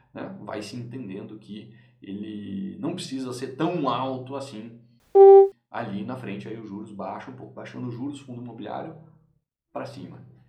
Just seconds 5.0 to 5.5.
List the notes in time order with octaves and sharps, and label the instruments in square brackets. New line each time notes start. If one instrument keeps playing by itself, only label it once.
[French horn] G4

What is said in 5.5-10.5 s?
ali na frente, aí os juros baixam um pouco, baixando os juros, fundo imobiliário para cima.